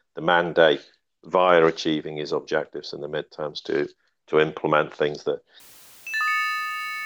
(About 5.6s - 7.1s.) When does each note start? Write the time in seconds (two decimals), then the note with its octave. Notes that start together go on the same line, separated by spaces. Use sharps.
6.07 E7
6.14 A6
6.21 D#6
6.28 C#7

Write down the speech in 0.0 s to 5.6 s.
the mandate via achieving his objectives in the midterms to to implement things that